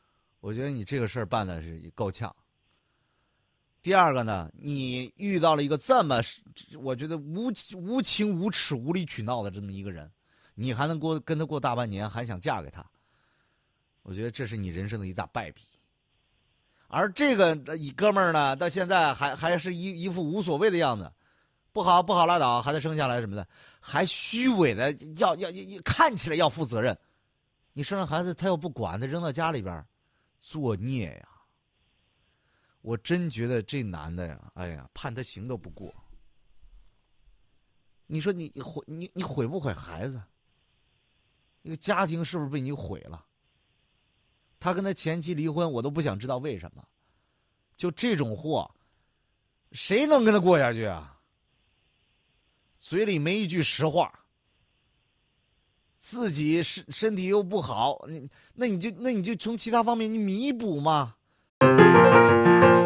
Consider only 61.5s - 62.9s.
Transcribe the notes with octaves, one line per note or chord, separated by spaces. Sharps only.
C3 C5
F3 G#4
A#2 A#4
C5
A#2 A#4
A#2
F3
A#2 C5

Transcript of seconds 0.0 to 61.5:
我觉得你这个事儿办的是够呛。第二个呢，你遇到了一个这么，我觉得无无情无耻、无理取闹的这么一个人。你还能过跟他过大半年，还想嫁给他？我觉得这是你人生的一大败笔。而这个哥们儿呢，到现在还还是一一副无所谓的样子，不好不好拉倒，孩子生下来什么的，还虚伪的要要要看起来要负责任。你生了孩子，他又不管，他扔到家里边，作孽呀！我真觉得这男的呀，哎呀，判他刑都不过。你说你毁你你毁不毁孩子？这个家庭是不是被你毁了？他跟他前妻离婚，我都不想知道为什么。就这种货，谁能跟他过下去啊？嘴里没一句实话，自己身身体又不好，你那你就那你就从其他方面你弥补嘛。